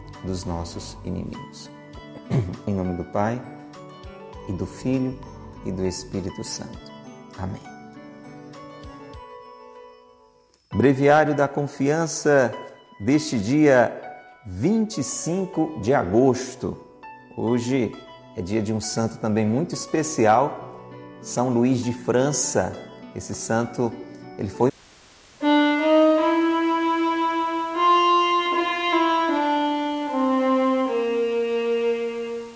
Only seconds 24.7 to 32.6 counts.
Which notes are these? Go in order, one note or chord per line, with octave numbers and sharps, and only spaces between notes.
D4
D#4
E4
F4
F4
E4
D4
C4
A#3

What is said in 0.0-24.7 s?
dos nossos inimigos. em nome do Pai, e do Filho, e do Espírito Santo. Amém. Breviário da Confiança deste dia 25 de agosto. Hoje é dia de um santo também muito especial, São Luís de França. Esse santo, ele foi